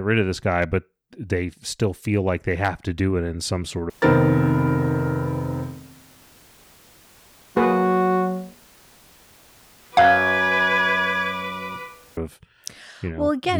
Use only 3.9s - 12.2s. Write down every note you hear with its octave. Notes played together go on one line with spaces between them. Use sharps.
F1 D#3 B3 C4 A#4 A6
F#3 A#3 F#4 G#4 B4
F#2 F#3 B4 F5 D6 G#6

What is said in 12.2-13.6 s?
of you know Well, again,